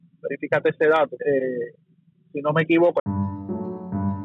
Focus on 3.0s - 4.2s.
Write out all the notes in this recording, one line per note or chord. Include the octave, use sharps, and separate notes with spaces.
G2
F#3 A3
G2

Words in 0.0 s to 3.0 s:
Verifícate ese dato. Eh, si no me equivoco,